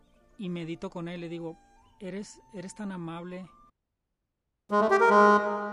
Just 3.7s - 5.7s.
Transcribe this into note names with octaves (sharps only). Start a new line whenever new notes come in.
G#3
A3
G4
A#4
G#3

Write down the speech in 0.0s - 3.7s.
y medito con él, le digo, eres, eres tan amable